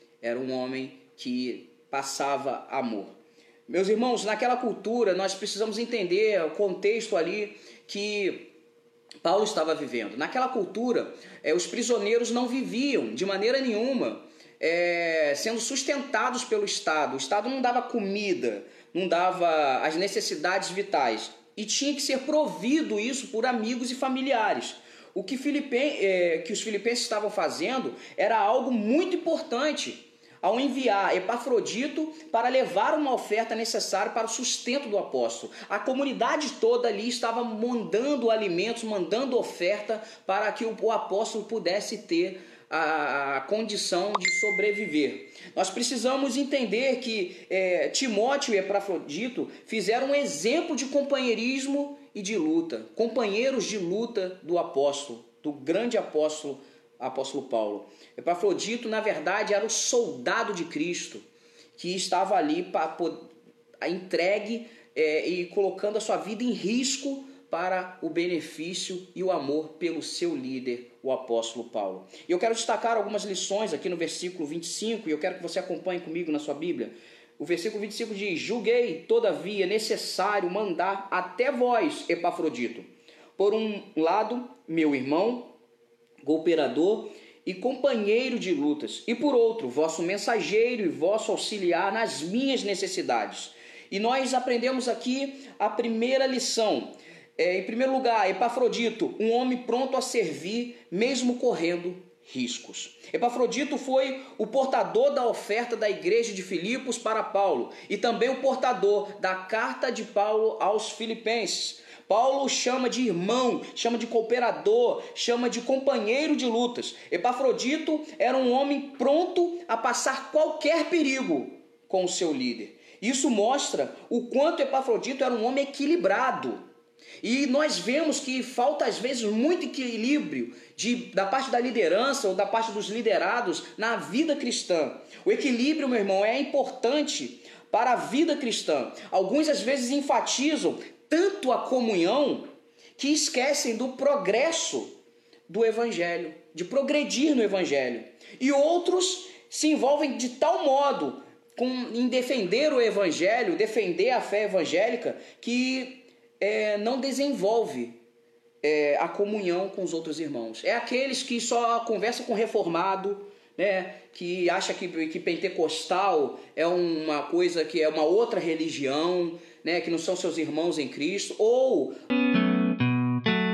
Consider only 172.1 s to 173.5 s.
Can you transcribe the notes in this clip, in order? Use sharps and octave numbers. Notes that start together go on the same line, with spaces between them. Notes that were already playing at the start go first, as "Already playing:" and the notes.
Already playing: B3 C#4
F#3 A3
B2
F#3 A3